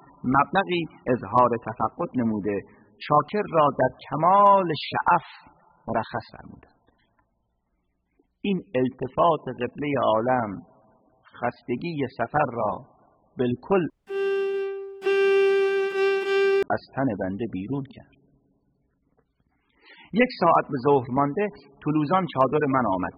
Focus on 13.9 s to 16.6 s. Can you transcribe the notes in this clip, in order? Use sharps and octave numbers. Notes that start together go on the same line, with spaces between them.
G4
G4
G4
G4